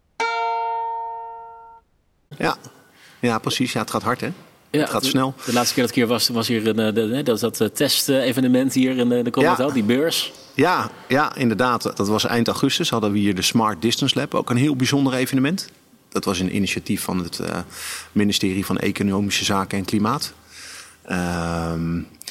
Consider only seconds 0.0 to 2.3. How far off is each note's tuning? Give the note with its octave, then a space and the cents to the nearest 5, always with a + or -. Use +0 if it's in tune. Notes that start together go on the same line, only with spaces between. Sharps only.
A#4 -30 F5 +0